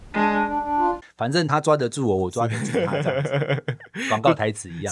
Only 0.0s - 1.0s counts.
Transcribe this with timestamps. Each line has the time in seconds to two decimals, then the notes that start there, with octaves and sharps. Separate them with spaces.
0.14 G#3 D4
0.31 D4
0.47 D4
0.62 D4
0.78 F4